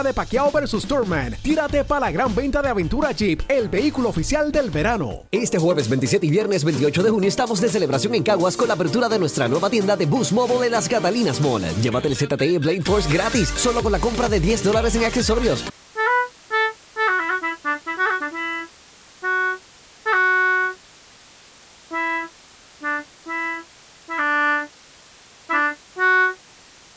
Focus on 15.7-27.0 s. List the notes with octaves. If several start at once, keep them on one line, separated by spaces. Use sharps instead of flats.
A4
B4
A4
A4
F#4
E4
F#4
E4
D4
E4
F#4
A4
F#4
D4
E4
F#4
A4
F#4
E4
D4
E4
E4
D4
E4
D4
F#4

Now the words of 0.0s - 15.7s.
de Pacquiao versus Turman. Tírate para la gran venta de aventura Jeep, el vehículo oficial del verano. Este jueves 27 y viernes 28 de junio estamos de celebración en Caguas con la apertura de nuestra nueva tienda de Boost Mobile en las Catalinas Mall. Llévate el ZTE Blade Force gratis, solo con la compra de 10 dólares en accesorios,